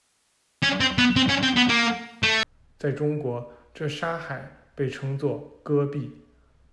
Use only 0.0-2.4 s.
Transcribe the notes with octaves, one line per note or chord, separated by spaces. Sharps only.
C#4
C4
B3
C4
C#4
C4
B3
A#3
A3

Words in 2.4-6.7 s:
在中国，这沙海被称作戈壁。